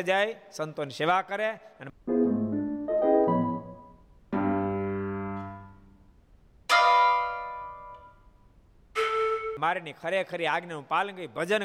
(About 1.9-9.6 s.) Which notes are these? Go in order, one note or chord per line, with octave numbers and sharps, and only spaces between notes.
B3 E4 F4 G#4 C5
G#2 G#3 A3
D4
F4 A4 D#5
C#4 E4 G#4 B4 D#5 G5
A2 F3 B3 C#5 B5
G2 G3
B4 D5 D#5 F5
A4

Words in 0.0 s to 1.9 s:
જાય, સંતોની સેવા કરે અને